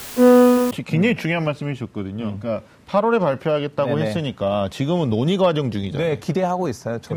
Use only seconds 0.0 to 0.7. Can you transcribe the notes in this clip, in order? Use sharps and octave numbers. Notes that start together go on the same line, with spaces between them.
B3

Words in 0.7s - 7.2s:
지- 굉장히 중요한 말씀해 주셨거든요. 그러니까 8월에 발표하겠다고 음. 네네. 했으니까 지금은 논의 과정 중이잖아요. 네, 기대하고 있어요. 저도.